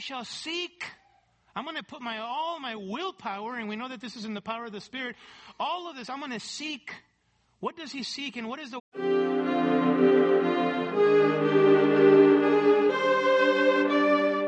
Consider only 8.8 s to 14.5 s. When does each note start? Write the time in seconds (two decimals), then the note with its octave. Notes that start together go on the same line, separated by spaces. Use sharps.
8.96 D3 F3 C4 G4
9.46 F4
9.96 G4
10.46 F4
10.94 D#3 G#3 D4 G#4
11.43 G4
11.94 G4
12.42 G#4
12.91 G3 D4 C5
13.90 D5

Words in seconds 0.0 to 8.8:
shall seek. I'm going to put my, all my willpower, and we know that this is in the power of the Spirit. All of this, I'm going to seek. What does he seek, and what is the